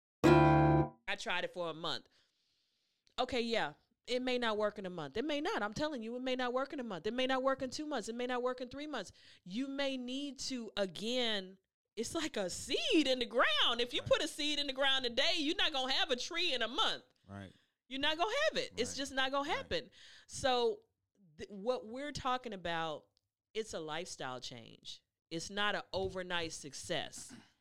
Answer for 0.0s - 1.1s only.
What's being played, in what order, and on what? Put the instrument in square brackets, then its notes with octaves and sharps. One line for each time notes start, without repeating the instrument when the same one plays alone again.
[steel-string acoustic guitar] D2 E4 F4 G5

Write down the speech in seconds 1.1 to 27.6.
I tried it for a month. Okay, yeah. it may not work in a month. It may not. I'm telling you, it may not work in a month. It may not work in two months. It may not work in three months. You may need to again. It's like a seed in the ground. If you put a seed in the ground today, you're not gonna have a tree in a month. Right. You're not gonna have it. It's just not gonna Right. happen. So, th- what we're talking about, it's a lifestyle change. It's not an overnight success.